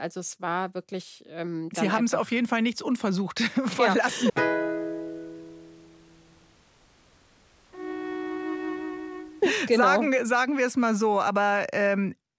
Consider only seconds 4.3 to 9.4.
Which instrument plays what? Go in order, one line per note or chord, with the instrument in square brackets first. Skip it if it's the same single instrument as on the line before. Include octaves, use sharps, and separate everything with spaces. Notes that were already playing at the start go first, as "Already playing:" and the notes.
[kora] E3 G#4 B4 D#5
[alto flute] D#4 [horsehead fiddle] F#4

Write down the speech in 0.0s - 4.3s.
Also es war wirklich. Ähm, sie haben es auf jeden Fall nichts unversucht verlassen.